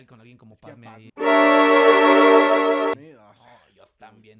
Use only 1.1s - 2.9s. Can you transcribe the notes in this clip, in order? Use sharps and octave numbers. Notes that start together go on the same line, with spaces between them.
D4 G4 A#4 C#5 E5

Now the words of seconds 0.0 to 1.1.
él con alguien como Es Padme ahí.